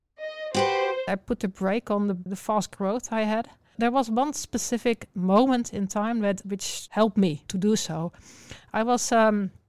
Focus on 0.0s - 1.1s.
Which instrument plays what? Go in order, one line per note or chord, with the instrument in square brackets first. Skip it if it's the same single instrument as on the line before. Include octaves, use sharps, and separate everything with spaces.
[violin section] D#5
[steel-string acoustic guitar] F#4 G4 B4 [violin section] C5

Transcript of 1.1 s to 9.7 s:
I put a break on the, the fast growth I had. There was one specific moment in time that which helped me to do so. I was um,